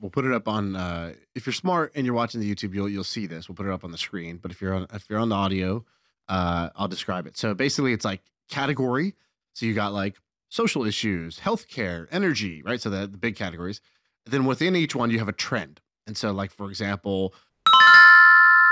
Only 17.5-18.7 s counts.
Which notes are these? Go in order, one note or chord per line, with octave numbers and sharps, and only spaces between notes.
E6
C6
A6
F6
A6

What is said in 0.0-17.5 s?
We'll put it up on. Uh, if you're smart and you're watching the YouTube, you'll you'll see this. We'll put it up on the screen. But if you're on if you're on the audio, uh, I'll describe it. So basically, it's like category. So you got like social issues, healthcare, energy, right? So the the big categories. Then within each one, you have a trend. And so, like for example,